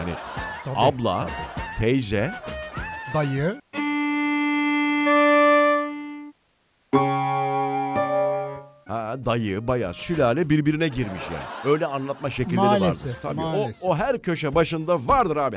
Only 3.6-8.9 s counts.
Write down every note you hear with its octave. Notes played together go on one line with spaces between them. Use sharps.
D4
D5
C#3 G5 C#6
D5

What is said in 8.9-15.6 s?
ha, dayı, bayağı sülale birbirine girmiş yani. Öyle anlatma şekilleri Maalesef, vardır. Tabii maalesef. O, o her köşe başında vardır abi.